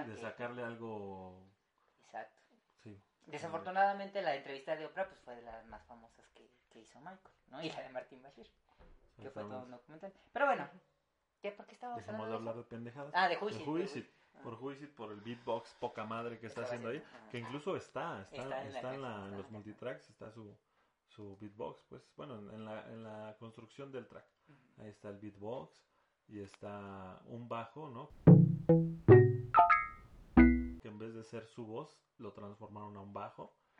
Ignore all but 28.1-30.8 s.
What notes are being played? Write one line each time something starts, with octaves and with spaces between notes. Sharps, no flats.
A#2 D3 E3 F3
E3
A2 C3 F#4 A#6
F5 A5 D#6 E6
D#6 E6 G#6 A#6 C7 C#7
B1 B3 E4 F#6 B6 C7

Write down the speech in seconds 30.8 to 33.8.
Que en vez de ser su voz, lo transformaron a un bajo.